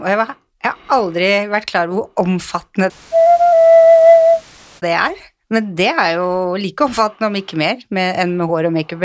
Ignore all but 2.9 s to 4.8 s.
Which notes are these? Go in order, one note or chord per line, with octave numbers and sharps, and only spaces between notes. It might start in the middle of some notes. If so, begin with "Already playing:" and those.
E5
F5
F5
E5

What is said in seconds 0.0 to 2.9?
og jeg, var, jeg har aldri vært klar over hvor omfattende